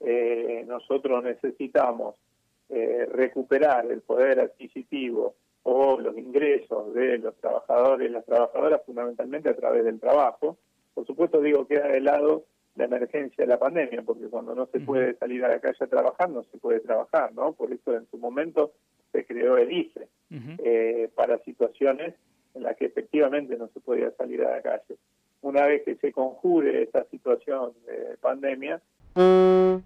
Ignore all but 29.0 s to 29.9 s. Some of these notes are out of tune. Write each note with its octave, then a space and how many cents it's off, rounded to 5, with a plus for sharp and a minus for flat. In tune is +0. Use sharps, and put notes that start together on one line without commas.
F#3 +10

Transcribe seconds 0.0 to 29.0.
nosotros necesitamos eh, recuperar el poder adquisitivo o los ingresos de los trabajadores y las trabajadoras fundamentalmente a través del trabajo. Por supuesto digo queda de lado la emergencia de la pandemia, porque cuando no se puede salir a la calle a trabajar, no se puede trabajar, ¿no? Por eso en su momento se creó el IFE, eh, para situaciones en las que efectivamente no se podía salir a la calle. Una vez que se conjure esta situación de pandemia,